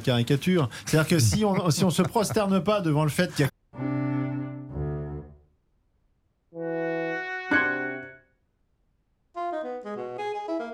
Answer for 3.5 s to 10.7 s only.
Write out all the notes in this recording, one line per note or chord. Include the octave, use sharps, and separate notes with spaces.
C3 D4
D2
E3 F#4
C3 D4 D5 C6 F#6 G#6 C#7
F4
D#4
B3
G#3
B2
G#4
G#4
E4
A#3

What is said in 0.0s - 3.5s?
caricature. C'est-à-dire que si on, si on se prosterne pas devant le fait qu'il y a